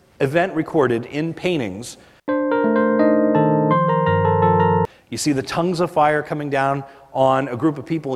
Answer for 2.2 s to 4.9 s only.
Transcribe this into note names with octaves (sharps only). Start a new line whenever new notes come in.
D4 C5
A#4
A3
C5
D4 D#4 D#5
D#3 A4 A5
F3 C5 C6
A#4 A#5
G2 A#4 A#5
A4 A5
F3 A4 A5
A#4 A#5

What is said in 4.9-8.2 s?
you see the tongues of fire coming down on a group of people.